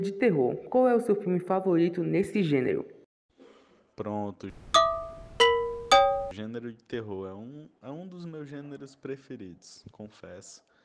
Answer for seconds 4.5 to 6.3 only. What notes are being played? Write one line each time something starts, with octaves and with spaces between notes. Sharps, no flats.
E5 D6 D#6
A#4 B5 B6 F#7
C#5 G5 D#6